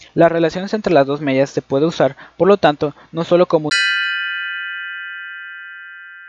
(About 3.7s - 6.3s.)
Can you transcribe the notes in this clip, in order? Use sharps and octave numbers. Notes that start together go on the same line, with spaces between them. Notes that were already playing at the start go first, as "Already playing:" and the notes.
F6 G6 A6 B6 D#7 F#7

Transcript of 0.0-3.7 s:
Las relaciones entre las dos medias se puede usar, por lo tanto, no solo como